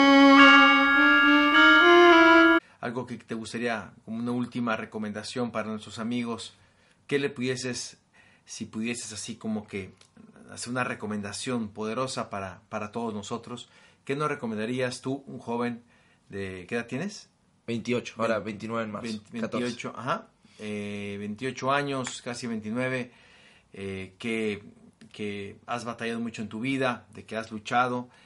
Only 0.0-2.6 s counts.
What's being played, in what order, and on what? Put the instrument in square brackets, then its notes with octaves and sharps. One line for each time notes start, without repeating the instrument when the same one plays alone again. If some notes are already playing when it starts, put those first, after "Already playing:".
Already playing: [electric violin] C#4
[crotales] D6 F6 G#6 C#7 F7
[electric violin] D4
D4
[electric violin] D#4 [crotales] F6 G#6 C#7 F#7
[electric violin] F4
E4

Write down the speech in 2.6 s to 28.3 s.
algo que te gustaría, como una última recomendación para nuestros amigos, ¿qué le pudieses, si pudieses así como que hacer una recomendación poderosa para, para todos nosotros, ¿qué nos recomendarías tú, un joven de, ¿qué edad tienes? 28, ahora 29 en marzo. 28, ajá, eh, 28 años, casi 29, eh, que, que has batallado mucho en tu vida, de que has luchado